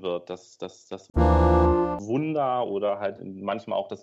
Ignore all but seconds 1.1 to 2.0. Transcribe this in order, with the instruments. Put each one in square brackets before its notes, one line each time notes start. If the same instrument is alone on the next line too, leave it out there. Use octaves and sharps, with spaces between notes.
[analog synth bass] D#2 [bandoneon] E3 A#3 [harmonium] F3 D4 [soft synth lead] F4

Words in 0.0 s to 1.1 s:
wird, das, das, das